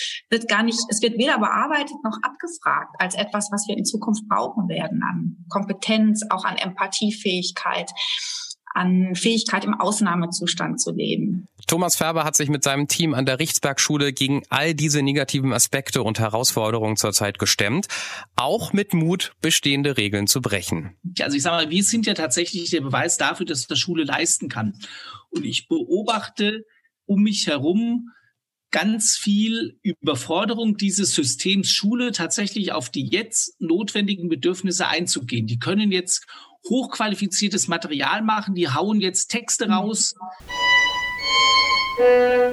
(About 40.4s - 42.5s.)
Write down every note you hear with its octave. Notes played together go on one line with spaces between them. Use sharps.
B5
C6 C#7
B3